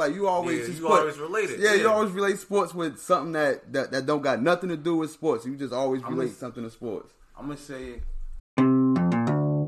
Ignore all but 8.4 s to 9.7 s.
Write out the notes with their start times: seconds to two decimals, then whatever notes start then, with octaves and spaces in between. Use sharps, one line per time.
8.58 C3
8.96 F2
9.12 A#2
9.27 D2